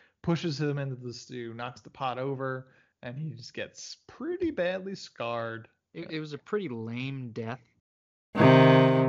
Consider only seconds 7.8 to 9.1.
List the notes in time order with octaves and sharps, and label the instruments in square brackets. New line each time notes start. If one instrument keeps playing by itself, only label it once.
[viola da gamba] C3 D#3